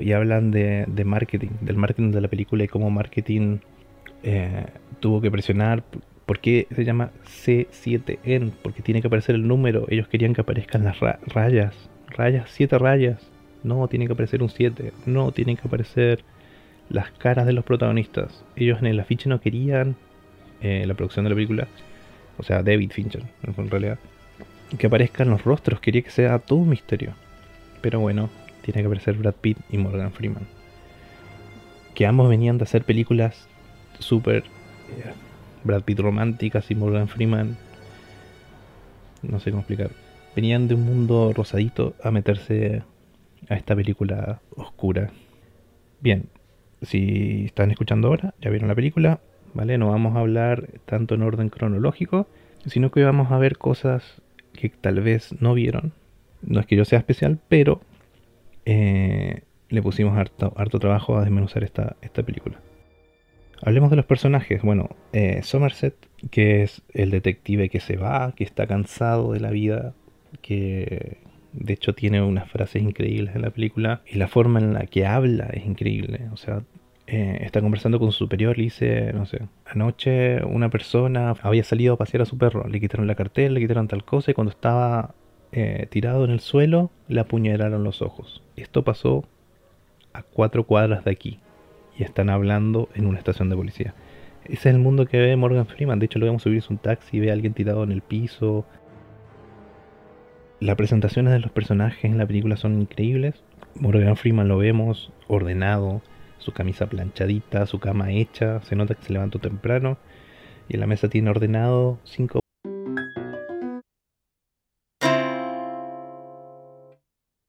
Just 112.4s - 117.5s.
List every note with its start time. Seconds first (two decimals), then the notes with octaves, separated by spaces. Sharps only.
112.65 G3
112.86 C3
112.97 G#6
113.16 B1
113.33 D5
113.49 F4
113.61 B3
115.01 C#3 C4 E4 F4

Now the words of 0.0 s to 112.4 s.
y hablan de, de, marketing, del marketing de la película y cómo marketing eh, tuvo que presionar. ¿Por qué se llama C7N? Porque tiene que aparecer el número. Ellos querían que aparezcan las rayas. Rayas, 7 rayas. No, tiene que aparecer un 7. No, tienen que aparecer las caras de los protagonistas. Ellos en el afiche no querían eh, la producción de la película. O sea, David Fincher, en realidad. Que aparezcan los rostros. Quería que sea todo un misterio. Pero bueno, tiene que aparecer Brad Pitt y Morgan Freeman. Que ambos venían de hacer películas super eh, Brad Pitt románticas y Morgan Freeman. No sé cómo explicar. Venían de un mundo rosadito a meterse a esta película oscura. Bien, si están escuchando ahora, ya vieron la película, ¿vale? No vamos a hablar tanto en orden cronológico, sino que vamos a ver cosas que tal vez no vieron. No es que yo sea especial, pero eh, le pusimos harto, harto trabajo a desmenuzar esta, esta película. Hablemos de los personajes. Bueno, eh, Somerset, que es el detective que se va, que está cansado de la vida, que de hecho tiene unas frases increíbles en la película y la forma en la que habla es increíble. O sea, eh, está conversando con su superior y dice, no sé, anoche una persona había salido a pasear a su perro, le quitaron la cartera, le quitaron tal cosa y cuando estaba eh, tirado en el suelo le apuñalaron los ojos. Esto pasó a cuatro cuadras de aquí y están hablando en una estación de policía. Ese es el mundo que ve Morgan Freeman. De hecho, lo vemos subirse un taxi ve a alguien tirado en el piso. Las presentaciones de los personajes en la película son increíbles. Morgan Freeman lo vemos ordenado, su camisa planchadita, su cama hecha. Se nota que se levantó temprano. Y en la mesa tiene ordenado cinco